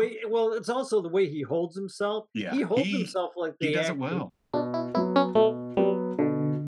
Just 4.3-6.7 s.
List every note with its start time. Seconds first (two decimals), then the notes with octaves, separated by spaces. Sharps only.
4.54 B2 D4
4.74 E4
4.94 F#3 B3 E4
5.16 C#4
5.35 B2 A3
5.77 F#3 G3 B3
6.19 B2 D3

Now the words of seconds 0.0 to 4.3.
way, well, it's also the way he holds himself. Yeah, he holds he- himself like he the does it well.